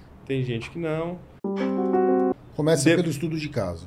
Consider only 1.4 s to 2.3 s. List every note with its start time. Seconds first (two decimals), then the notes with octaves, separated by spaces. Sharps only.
1.44 G3
1.60 C4
1.77 F#4
1.93 F#4
2.08 C4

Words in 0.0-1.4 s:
Tem gente que não,